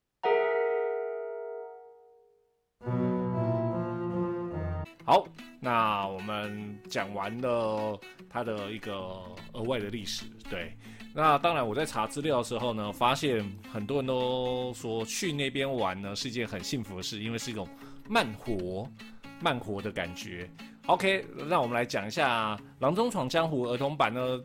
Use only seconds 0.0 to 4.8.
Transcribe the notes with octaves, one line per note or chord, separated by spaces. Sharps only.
G#4 A#4 E5 F#5 A#5
B2 F#3
A#2 E4
F3
F3
F2 D#3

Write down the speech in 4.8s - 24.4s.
好，那我们讲完了它的一个额外的历史。对，那当然我在查资料的时候呢，发现很多人都说去那边玩呢是一件很幸福的事，因为是一种慢活、慢活的感觉。OK，让我们来讲一下《囊中闯江湖》儿童版呢。